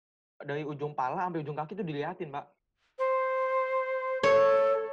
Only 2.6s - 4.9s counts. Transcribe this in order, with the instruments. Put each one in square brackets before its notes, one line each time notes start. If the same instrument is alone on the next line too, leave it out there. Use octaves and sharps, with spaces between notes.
[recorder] C5
[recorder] A4 [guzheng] C#5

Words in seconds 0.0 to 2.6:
dari ujung pala sampai ujung kaki tuh diliatin, Pak.